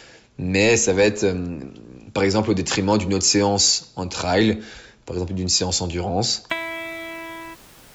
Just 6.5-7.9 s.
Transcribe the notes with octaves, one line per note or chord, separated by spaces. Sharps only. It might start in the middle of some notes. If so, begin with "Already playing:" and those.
E4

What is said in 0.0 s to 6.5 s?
Mais ça va être, euh, par exemple, au détriment d'une autre séance en trail, par exemple d'une séance endurance.